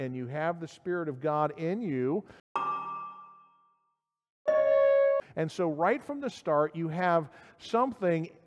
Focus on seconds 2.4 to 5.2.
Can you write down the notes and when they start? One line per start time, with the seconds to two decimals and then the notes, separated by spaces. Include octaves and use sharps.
2.56 A#5 D6
4.48 C#5 D#5